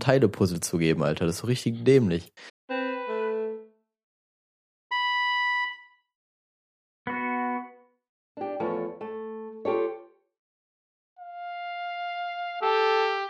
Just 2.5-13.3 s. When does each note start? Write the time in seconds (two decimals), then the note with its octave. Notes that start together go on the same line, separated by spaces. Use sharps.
2.70 C4 B4
3.08 A3
4.91 B5
7.07 B3 F#4
8.37 D4 G4
8.60 E2 F3 A3 C#5
9.01 A3
9.65 F4 G4 A4 C#5
11.19 F5
12.62 G4 A4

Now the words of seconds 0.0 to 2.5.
Teile Puzzle zu geben, Alter? Das ist so richtig dämlich.